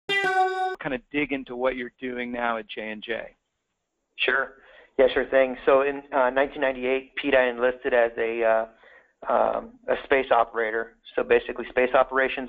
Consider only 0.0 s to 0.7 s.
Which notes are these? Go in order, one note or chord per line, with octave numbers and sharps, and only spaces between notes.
G4
F#4